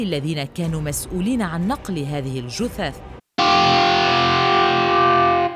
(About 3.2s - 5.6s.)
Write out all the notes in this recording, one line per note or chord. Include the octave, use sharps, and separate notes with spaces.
F4 G4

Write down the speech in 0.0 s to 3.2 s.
الذين كانوا مسؤولين عن نقل هذه الجثث